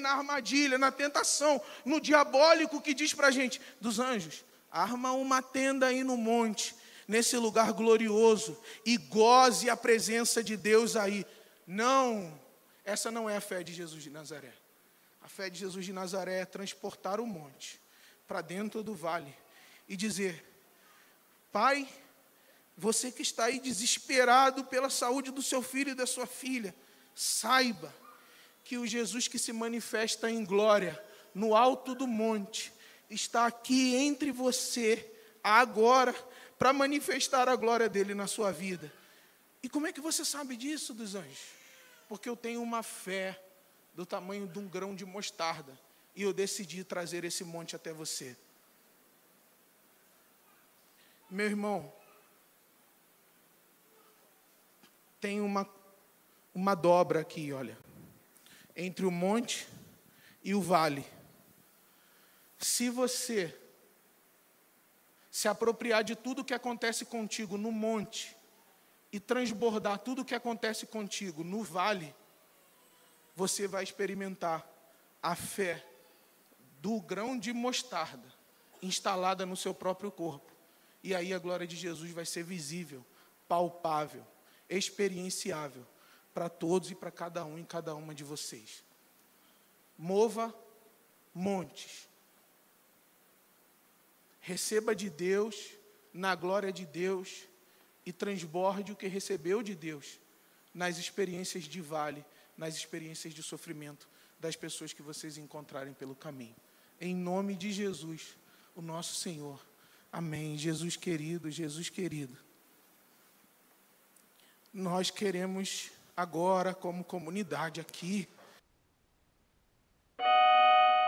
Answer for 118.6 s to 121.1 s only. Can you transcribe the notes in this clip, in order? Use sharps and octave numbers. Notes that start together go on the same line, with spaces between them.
D#5 F#5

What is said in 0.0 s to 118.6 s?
na armadilha, na tentação, no diabólico que diz para a gente, dos anjos, arma uma tenda aí no monte, nesse lugar glorioso, e goze a presença de Deus aí. Não, essa não é a fé de Jesus de Nazaré. A fé de Jesus de Nazaré é transportar o monte para dentro do vale e dizer: Pai, você que está aí desesperado pela saúde do seu filho e da sua filha, saiba que o Jesus que se manifesta em glória no alto do monte está aqui entre você agora para manifestar a glória dele na sua vida. E como é que você sabe disso, dos anjos? Porque eu tenho uma fé do tamanho de um grão de mostarda e eu decidi trazer esse monte até você. Meu irmão, tem uma, uma dobra aqui, olha, entre o monte e o vale. Se você se apropriar de tudo que acontece contigo no monte e transbordar tudo que acontece contigo no vale, você vai experimentar a fé do grão de mostarda instalada no seu próprio corpo. E aí a glória de Jesus vai ser visível, palpável, experienciável para todos e para cada um e cada uma de vocês. Mova montes. Receba de Deus, na glória de Deus, e transborde o que recebeu de Deus nas experiências de vale, nas experiências de sofrimento das pessoas que vocês encontrarem pelo caminho. Em nome de Jesus, o nosso Senhor. Amém. Jesus querido, Jesus querido. Nós queremos agora, como comunidade aqui,